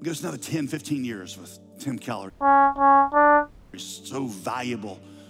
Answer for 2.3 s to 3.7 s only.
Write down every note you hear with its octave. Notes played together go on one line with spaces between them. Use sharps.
C#4
C#4
D4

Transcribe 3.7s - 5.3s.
He's so valuable